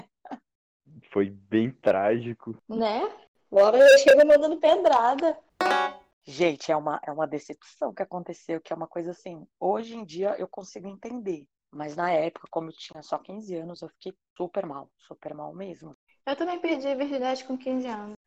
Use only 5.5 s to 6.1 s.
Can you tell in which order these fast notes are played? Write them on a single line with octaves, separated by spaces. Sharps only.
F#4 G3 C#4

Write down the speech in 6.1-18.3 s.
Gente, é uma, é uma decepção que aconteceu, que é uma coisa assim, hoje em dia eu consigo entender. Mas na época, como eu tinha só 15 anos, eu fiquei super mal, super mal mesmo. Eu também perdi a virgindade com 15 anos.